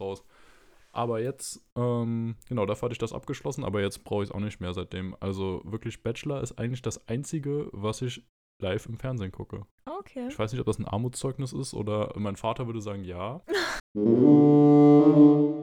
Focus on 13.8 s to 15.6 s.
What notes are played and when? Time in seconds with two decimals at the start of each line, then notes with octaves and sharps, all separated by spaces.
13.96 G#2
14.05 A#2
14.13 B2
14.23 D3
15.00 D#3
15.13 D3